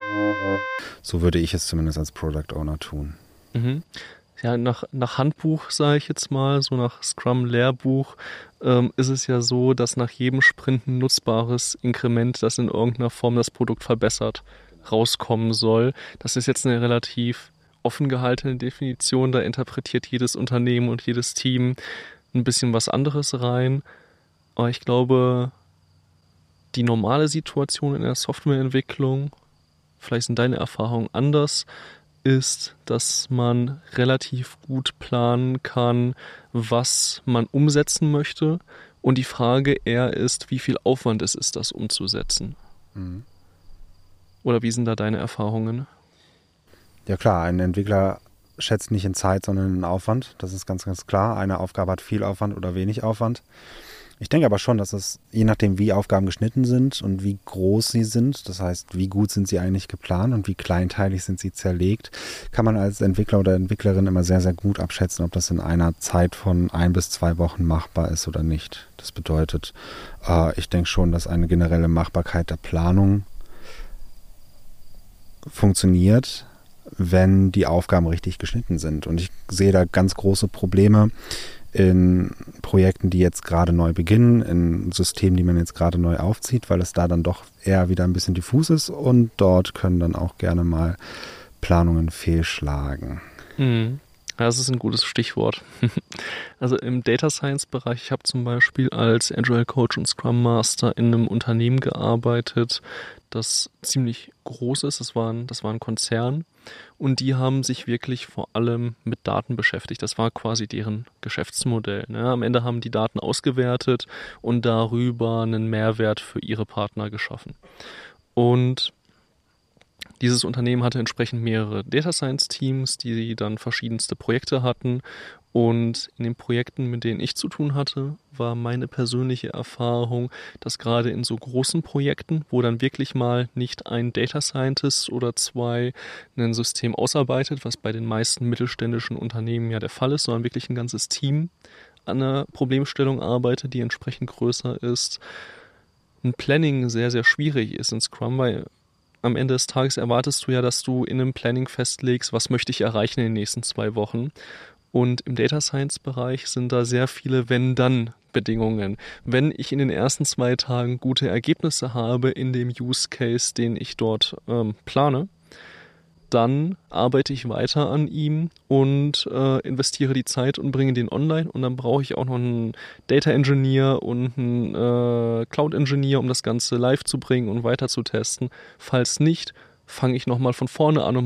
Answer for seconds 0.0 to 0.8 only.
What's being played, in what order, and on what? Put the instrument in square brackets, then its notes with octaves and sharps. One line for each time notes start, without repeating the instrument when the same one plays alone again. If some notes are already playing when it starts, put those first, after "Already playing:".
[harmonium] G#2 [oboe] C5
[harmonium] G2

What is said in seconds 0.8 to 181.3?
So würde ich es zumindest als Product Owner tun. Mhm. Ja, nach, nach Handbuch, sage ich jetzt mal, so nach Scrum-Lehrbuch, ähm, ist es ja so, dass nach jedem Sprint ein nutzbares Inkrement, das in irgendeiner Form das Produkt verbessert, rauskommen soll. Das ist jetzt eine relativ offen gehaltene Definition. Da interpretiert jedes Unternehmen und jedes Team ein bisschen was anderes rein. Aber ich glaube, die normale Situation in der Softwareentwicklung, vielleicht sind deine Erfahrungen anders, ist, dass man relativ gut planen kann, was man umsetzen möchte. Und die Frage eher ist, wie viel Aufwand es ist, das umzusetzen. Mhm. Oder wie sind da deine Erfahrungen? Ja klar, ein Entwickler schätzt nicht in Zeit, sondern in Aufwand. Das ist ganz, ganz klar. Eine Aufgabe hat viel Aufwand oder wenig Aufwand. Ich denke aber schon, dass es, je nachdem, wie Aufgaben geschnitten sind und wie groß sie sind, das heißt, wie gut sind sie eigentlich geplant und wie kleinteilig sind sie zerlegt, kann man als Entwickler oder Entwicklerin immer sehr, sehr gut abschätzen, ob das in einer Zeit von ein bis zwei Wochen machbar ist oder nicht. Das bedeutet, äh, ich denke schon, dass eine generelle Machbarkeit der Planung funktioniert, wenn die Aufgaben richtig geschnitten sind. Und ich sehe da ganz große Probleme in Projekten, die jetzt gerade neu beginnen, in Systemen, die man jetzt gerade neu aufzieht, weil es da dann doch eher wieder ein bisschen diffus ist und dort können dann auch gerne mal Planungen fehlschlagen. Mhm. Ja, das ist ein gutes Stichwort. also im Data Science Bereich, ich habe zum Beispiel als Agile Coach und Scrum Master in einem Unternehmen gearbeitet, das ziemlich groß ist. Das war ein, das war ein Konzern und die haben sich wirklich vor allem mit Daten beschäftigt. Das war quasi deren Geschäftsmodell. Ne? Am Ende haben die Daten ausgewertet und darüber einen Mehrwert für ihre Partner geschaffen. Und dieses Unternehmen hatte entsprechend mehrere Data Science Teams, die dann verschiedenste Projekte hatten. Und in den Projekten, mit denen ich zu tun hatte, war meine persönliche Erfahrung, dass gerade in so großen Projekten, wo dann wirklich mal nicht ein Data Scientist oder zwei ein System ausarbeitet, was bei den meisten mittelständischen Unternehmen ja der Fall ist, sondern wirklich ein ganzes Team an einer Problemstellung arbeitet, die entsprechend größer ist, ein Planning sehr, sehr schwierig ist in Scrum, weil am Ende des Tages erwartest du ja, dass du in einem Planning festlegst, was möchte ich erreichen in den nächsten zwei Wochen. Und im Data Science Bereich sind da sehr viele Wenn-Dann Bedingungen. Wenn ich in den ersten zwei Tagen gute Ergebnisse habe in dem Use Case, den ich dort ähm, plane, dann arbeite ich weiter an ihm und äh, investiere die Zeit und bringe den online und dann brauche ich auch noch einen Data Engineer und einen äh, Cloud Engineer, um das Ganze live zu bringen und weiter zu testen. Falls nicht, fange ich nochmal von vorne an und